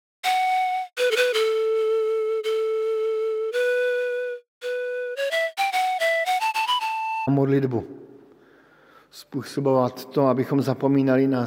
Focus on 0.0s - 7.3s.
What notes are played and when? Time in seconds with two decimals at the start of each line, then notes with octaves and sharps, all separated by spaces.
0.24 F#5
0.98 B4
1.11 A4
1.16 B4
1.34 A4
2.44 A4
3.52 B4
4.62 B4
5.16 C#5
5.31 E5
5.58 G5
5.72 F#5
6.00 E5
6.26 F#5
6.41 A5
6.54 A5
6.67 B5
6.80 A5